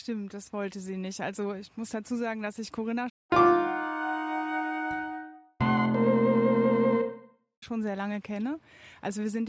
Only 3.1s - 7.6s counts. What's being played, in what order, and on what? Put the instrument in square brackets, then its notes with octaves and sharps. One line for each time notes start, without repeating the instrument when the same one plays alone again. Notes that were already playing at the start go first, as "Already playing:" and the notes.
[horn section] D#4 F#5 [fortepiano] F4 D6
[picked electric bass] C3 A3 [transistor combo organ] F#5 C6
[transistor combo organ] A#3 C5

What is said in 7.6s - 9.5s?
schon sehr lange kenne. Also wir sind